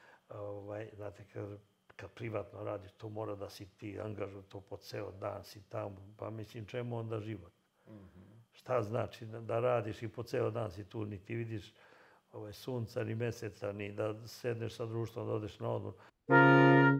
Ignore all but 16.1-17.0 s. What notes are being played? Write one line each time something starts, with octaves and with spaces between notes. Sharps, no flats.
C#3 F3 F4 A#4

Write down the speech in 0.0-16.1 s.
ovaj, znate, kad, kad privatno radiš, to mora da si ti angažu to po ceo dan si tamo, pa mislim čemu onda život? Mm -hmm. Šta znači da, da radiš i po ceo dan si tu, ni ti vidiš ovaj, sunca, ni meseca, ni da sedneš sa društvom, da odeš na odmor.